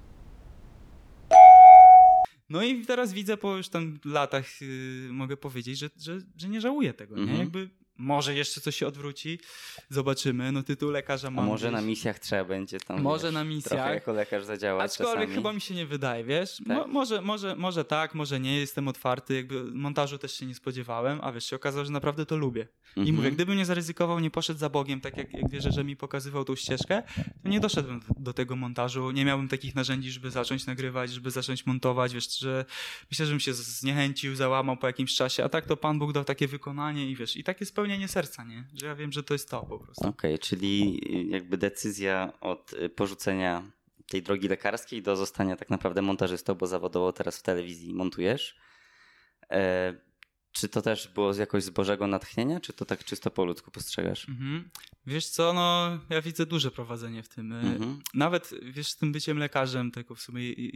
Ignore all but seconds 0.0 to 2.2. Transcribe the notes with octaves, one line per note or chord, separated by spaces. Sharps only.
E5 F#5 G#5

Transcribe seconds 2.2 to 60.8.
No i teraz widzę po już tam latach, yy, mogę powiedzieć, że, że, że nie żałuję tego, nie? Mhm. Jakby może jeszcze coś się odwróci, zobaczymy. No tytuł lekarza A mam. może na gdzieś. misjach trzeba będzie tam Może wiesz, na misjach. trochę jako lekarz zadziałać Aczkolwiek czasami. chyba mi się nie wydaje, wiesz? Mo, Tak? może, może, może tak, może nie, jestem otwarty, jakby montażu też się nie spodziewałem, a wiesz, się okazało, że naprawdę to lubię. I Mhm. mówię, gdybym nie zaryzykował, nie poszedł za Bogiem, tak jak, jak wierzę, że mi pokazywał tą ścieżkę, to nie doszedłbym do, tego montażu, nie miałbym takich narzędzi, żeby zacząć nagrywać, żeby zacząć montować, wiesz, że myślę, że bym się zniechęcił, załamał po jakimś czasie, a tak to Pan Bóg dał takie wykonanie i wiesz, i takie spełnienie serca, nie? Że ja wiem, że to jest to po prostu. Okej, czyli jakby decyzja od y, porzucenia tej drogi lekarskiej do zostania tak naprawdę montażystą, bo zawodowo teraz w telewizji montujesz. E, czy to też było z jakoś z Bożego natchnienia, czy to tak czysto po ludzku postrzegasz? Mhm. Wiesz co, no ja widzę duże prowadzenie w tym. Mhm. Nawet, wiesz, z tym byciem lekarzem, tego w sumie